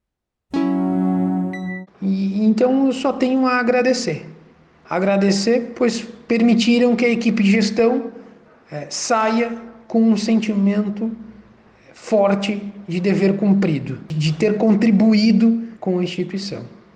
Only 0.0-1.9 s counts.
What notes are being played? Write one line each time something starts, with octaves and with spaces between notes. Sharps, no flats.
F#3 C#4 E4
B6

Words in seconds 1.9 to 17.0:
E então eu só tenho a agradecer. Agradecer, pois permitiram que a equipe de gestão é, saia com um sentimento forte de dever cumprido, de ter contribuído com a instituição.